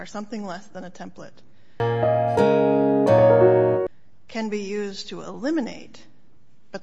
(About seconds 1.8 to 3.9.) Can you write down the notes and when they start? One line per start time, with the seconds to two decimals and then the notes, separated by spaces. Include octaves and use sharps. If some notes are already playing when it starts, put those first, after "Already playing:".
Already playing: A#2 A#3 C#4 A#4
2.02 D#5
2.37 C#3 G#3 C#4 A#4
3.06 A#2 F#3 D#4 C#5
3.18 C#5
3.30 A#4
3.41 F#4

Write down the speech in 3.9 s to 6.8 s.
can be used to eliminate, but